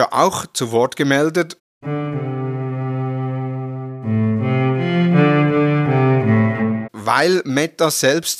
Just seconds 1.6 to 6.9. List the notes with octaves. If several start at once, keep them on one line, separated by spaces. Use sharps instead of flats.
D3
C3
A2
C3
F3
D3
D3
C3
A2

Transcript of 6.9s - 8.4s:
weil Meta selbst